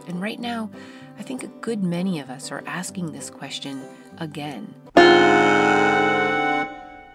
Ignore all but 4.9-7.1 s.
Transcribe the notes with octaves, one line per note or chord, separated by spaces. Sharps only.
G#2 D3 C4 F4 F#5